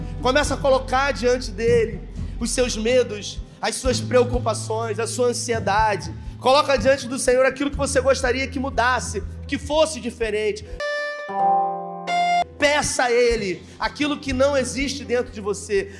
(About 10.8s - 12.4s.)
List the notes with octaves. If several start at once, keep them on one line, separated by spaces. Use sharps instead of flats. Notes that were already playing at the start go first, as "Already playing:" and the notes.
Already playing: D5
G3
F3
F5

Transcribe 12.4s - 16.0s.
Peça a Ele aquilo que não existe dentro de você.